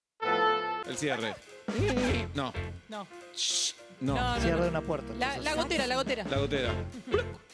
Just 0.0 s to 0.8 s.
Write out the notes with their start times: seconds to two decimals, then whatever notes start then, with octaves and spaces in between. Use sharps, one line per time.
0.21 A2 F3 B3 A4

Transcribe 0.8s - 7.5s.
El cierre. No, No. no. No, no, de una puerta. La, entonces. la gotera, la gotera. La gotera.